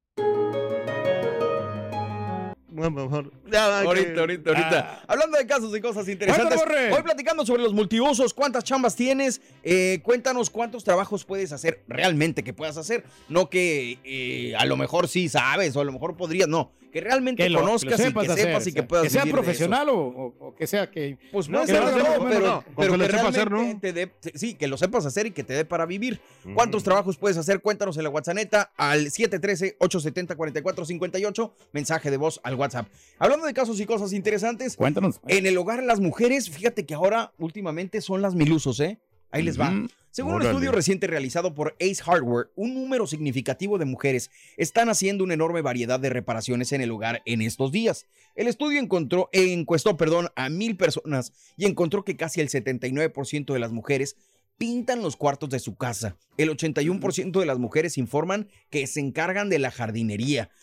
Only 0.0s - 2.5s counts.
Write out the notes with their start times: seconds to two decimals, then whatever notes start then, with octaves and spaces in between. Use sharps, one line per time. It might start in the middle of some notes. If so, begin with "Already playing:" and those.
0.17 A#2 G#4
0.34 D#4
0.52 D#4 C#5
0.70 A#2 C#5
0.87 C#3 D#5
1.05 F#3 C#5
1.22 C#3 A#4
1.40 D#4 D#5
1.57 G#2
1.76 G#2
1.92 G#2 G#5
2.10 G#3
2.27 F#3